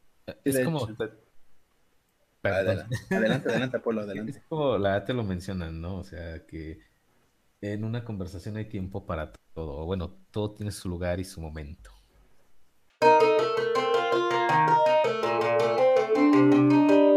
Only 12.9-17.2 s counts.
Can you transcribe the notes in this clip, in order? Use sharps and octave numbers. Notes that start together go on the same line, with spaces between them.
D#4 A#4
D#4 A4
A3 A#4
A3
C4
F4
F4
A#3
D#3
A#4
D#5
D#4
A3 A#4
A#2 A4
A#2 A4
A3 A#4
C4 C5
A3 A4
C4 D4
C3
C3
D#4
G3